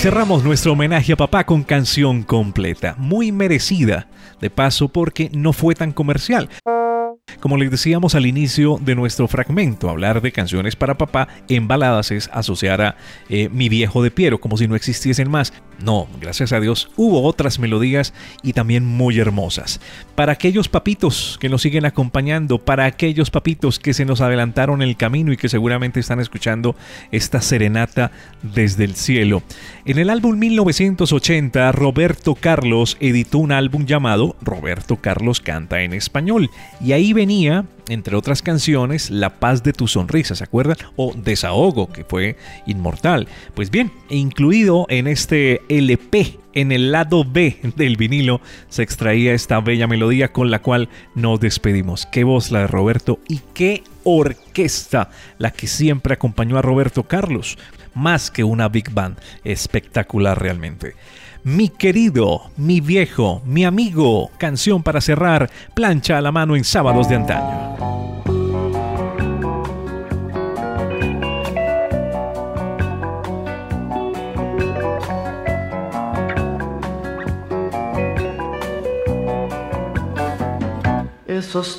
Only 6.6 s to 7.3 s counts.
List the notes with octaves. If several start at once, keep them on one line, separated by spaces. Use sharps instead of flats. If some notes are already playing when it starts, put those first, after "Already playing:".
A#3